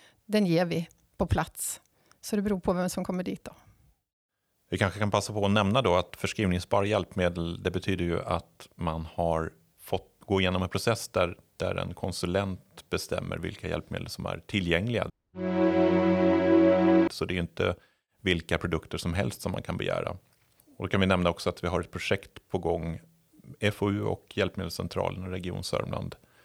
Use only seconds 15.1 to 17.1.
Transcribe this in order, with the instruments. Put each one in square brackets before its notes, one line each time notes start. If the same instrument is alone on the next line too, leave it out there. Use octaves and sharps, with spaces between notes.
[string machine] F#2 F#3 E4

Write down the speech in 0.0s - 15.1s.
den ger vi på plats. Så det beror på vem som kommer dit då. Vi kanske kan passa på att nämna då att förskrivningsbara hjälpmedel, det betyder ju att man har fått gå igenom en process där, där en konsulent bestämmer vilka hjälpmedel som är tillgängliga.